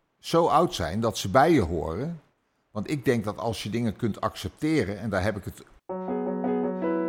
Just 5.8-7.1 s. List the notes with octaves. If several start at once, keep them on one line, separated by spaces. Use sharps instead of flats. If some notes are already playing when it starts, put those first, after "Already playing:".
F#3
B3 G#4
F#3
B3 G#4
F#3
E4 B4